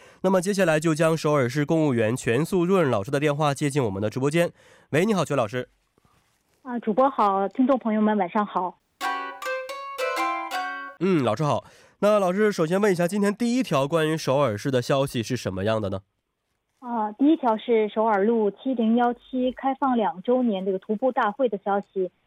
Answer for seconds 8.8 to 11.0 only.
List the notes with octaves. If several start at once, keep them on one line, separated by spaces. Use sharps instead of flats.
C#4 F#4 G4 B4
C5 D6
C#5
B4 C5 D5 E5
E4 F5 G5 C6
C#4 F#4 F#5 G6